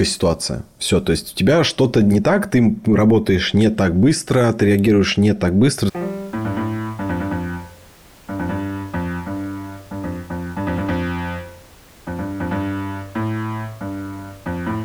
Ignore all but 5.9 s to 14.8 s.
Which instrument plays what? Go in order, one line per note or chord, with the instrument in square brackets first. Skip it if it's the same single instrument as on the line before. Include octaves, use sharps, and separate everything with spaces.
[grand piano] F3
G3
A2
G2
A2
G2
F2
G2
F2
G2
F2
G2
F2
G2
G2
F2
F2
G2
F2
G2
F2
F2
G2
F2
G2
A2
G2
F2
A2